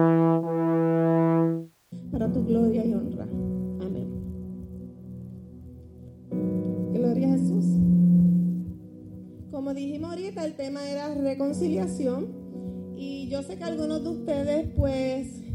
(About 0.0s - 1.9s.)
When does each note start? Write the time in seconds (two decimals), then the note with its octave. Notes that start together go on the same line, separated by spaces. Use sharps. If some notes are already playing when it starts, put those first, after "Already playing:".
Already playing: E3
0.43 E3